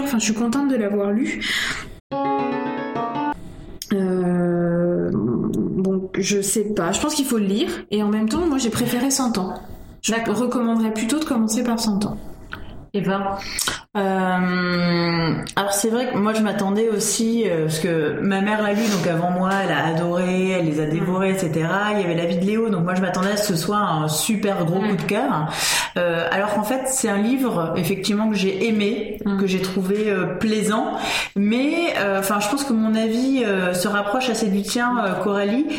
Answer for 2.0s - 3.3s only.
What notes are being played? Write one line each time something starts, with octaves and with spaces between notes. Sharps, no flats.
C#4
G#4
B3
A4
D#4
C#5
A#3
D4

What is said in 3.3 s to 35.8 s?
Euh, bon, je sais pas. Je pense qu'il faut le lire. Et en même temps, moi, j'ai préféré 100 ans. Je recommanderais plutôt de commencer par 100 ans. Eva euh, alors c'est vrai que moi je m'attendais aussi euh, parce que ma mère l'a lu donc avant moi elle a adoré elle les a dévorés etc il y avait la vie de Léo donc moi je m'attendais à ce que ce soit un super gros coup de cœur. Euh, alors qu'en fait c'est un livre effectivement que j'ai aimé que j'ai trouvé euh, plaisant. Mais enfin je pense que mon avis se rapproche assez du tien Coralie.